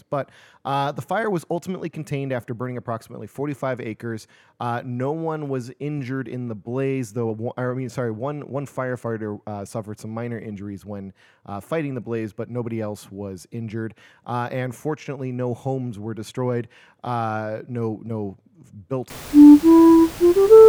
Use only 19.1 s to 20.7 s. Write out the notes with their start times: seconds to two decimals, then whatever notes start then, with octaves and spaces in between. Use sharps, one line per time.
19.34 D4
19.63 E4
20.21 F4
20.35 G4
20.49 A4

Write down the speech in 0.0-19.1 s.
But uh, the fire was ultimately contained after burning approximately 45 acres. Uh, no one was injured in the blaze, though. I mean, sorry, one one firefighter uh, suffered some minor injuries when uh, fighting the blaze, but nobody else was injured. Uh, and fortunately, no homes were destroyed. Uh, no no built